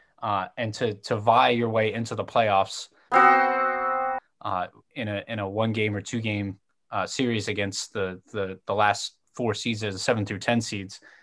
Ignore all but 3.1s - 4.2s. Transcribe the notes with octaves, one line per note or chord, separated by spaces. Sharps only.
B3 C4 F#4